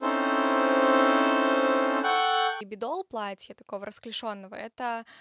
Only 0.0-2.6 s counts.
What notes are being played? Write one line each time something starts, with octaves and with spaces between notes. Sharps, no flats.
C4 C#4 D#4 E4 A4 C5
A4 F#5 G5 C#6 F#6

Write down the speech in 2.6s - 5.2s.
Doll платья, такого расклешенного, это